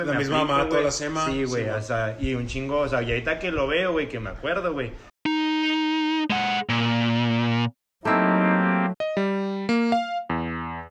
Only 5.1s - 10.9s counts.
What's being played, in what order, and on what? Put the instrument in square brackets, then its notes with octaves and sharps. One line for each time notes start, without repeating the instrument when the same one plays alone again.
[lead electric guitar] D#4
G#3 F#5
A#2
[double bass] F#3 [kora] A3 E4 [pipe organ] A#3 C4 G4 [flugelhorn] D#4
[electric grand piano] D#5
G3
A#3
F5
E2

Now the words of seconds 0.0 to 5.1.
La me misma mamada toda la semana. Sí, güey, Sí, o sea, y un chingo, o sea, y ahorita que lo veo, güey, que me acuerdo, güey.